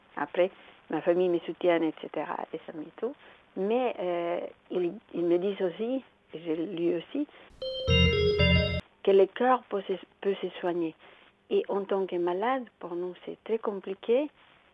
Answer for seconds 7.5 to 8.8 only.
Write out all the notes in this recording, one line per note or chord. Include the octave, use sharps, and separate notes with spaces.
C5
E2 C3 F3 A#4
G#4
E2 C3 F3 D5
D#5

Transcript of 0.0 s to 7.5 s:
après, ma famille me soutient, etc., et ça me tout. Mais euh, ils, me disent aussi, et j'ai lu aussi,